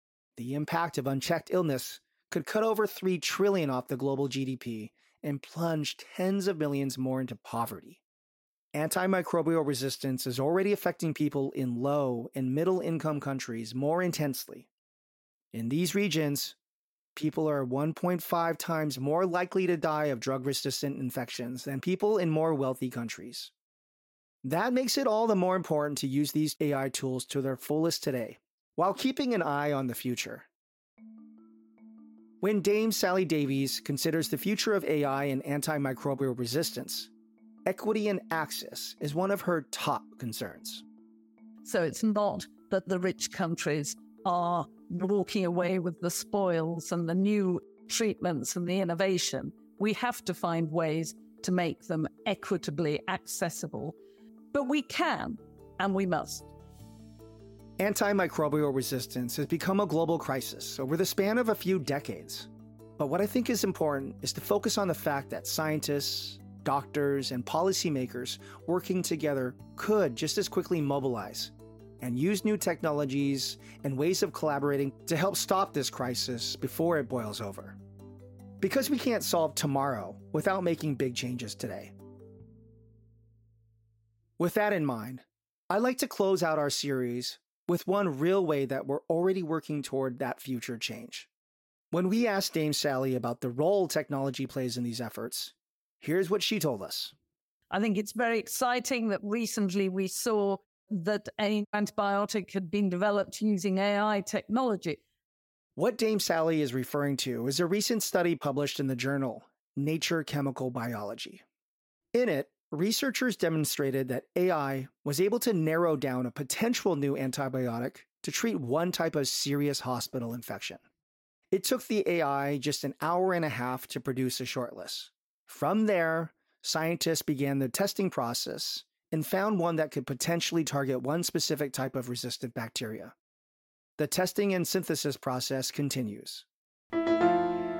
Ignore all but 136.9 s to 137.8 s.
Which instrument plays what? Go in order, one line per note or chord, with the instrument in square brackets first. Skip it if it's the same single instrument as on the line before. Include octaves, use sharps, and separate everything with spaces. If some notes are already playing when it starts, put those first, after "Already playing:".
[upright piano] E4
E4
F3 F4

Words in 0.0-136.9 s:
The impact of unchecked illness could cut over 3 trillion off the global GDP and plunge tens of millions more into poverty. Antimicrobial resistance is already affecting people in low and middle income countries more intensely. In these regions, people are 1.5 times more likely to die of drug resistant infections than people in more wealthy countries. That makes it all the more important to use these AI tools to their fullest today, while keeping an eye on the future. When Dame Sally Davies considers the future of AI and antimicrobial resistance, equity and access is one of her top concerns. So it's not that the rich countries are walking away with the spoils and the new treatments and the innovation. We have to find ways to make them equitably accessible. But we can and we must. Antimicrobial resistance has become a global crisis over the span of a few decades. But what I think is important is to focus on the fact that scientists, doctors, and policymakers working together could just as quickly mobilize and use new technologies and ways of collaborating to help stop this crisis before it boils over. Because we can't solve tomorrow without making big changes today. With that in mind, I'd like to close out our series with one real way that we're already working toward that future change. When we asked Dame Sally about the role technology plays in these efforts, here's what she told us. I think it's very exciting that recently we saw that an antibiotic had been developed using AI technology. What Dame Sally is referring to is a recent study published in the journal Nature Chemical Biology. In it, researchers demonstrated that AI was able to narrow down a potential new antibiotic to treat one type of serious hospital infection. It took the AI just an hour and a half to produce a shortlist. From there, scientists began the testing process and found one that could potentially target one specific type of resistant bacteria. The testing and synthesis process continues.